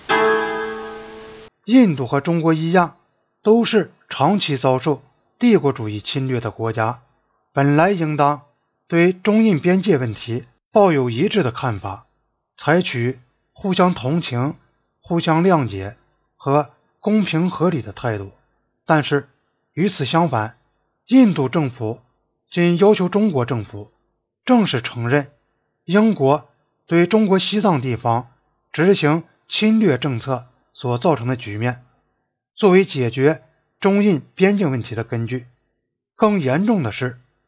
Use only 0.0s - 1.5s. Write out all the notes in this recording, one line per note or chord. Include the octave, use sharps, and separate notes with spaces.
A3 E4 G#4 E5 G5 A5